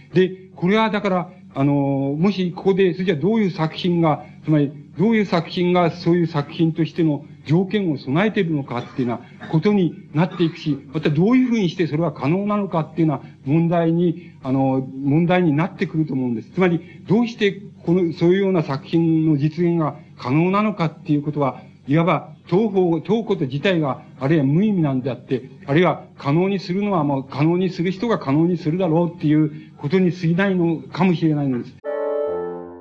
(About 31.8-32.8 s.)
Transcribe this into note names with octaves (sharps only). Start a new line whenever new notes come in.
G#3 C#4 D4 A4
F2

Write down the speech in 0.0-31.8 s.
で、これはだから、あの、もしここで、それじゃどういう作品が、つまり、どういう作品がそういう作品としての条件を備えているのかっていうようなことになっていくし、またどういうふうにしてそれは可能なのかっていうような問題に、あの、問題になってくると思うんです。つまり、どうしてこの、そういうような作品の実現が可能なのかっていうことは、いわば、東方、東こと自体が、あるいは無意味なんであって、あるいは可能にするのはもう可能にする人が可能にするだろうっていうことに過ぎないのかもしれないのです。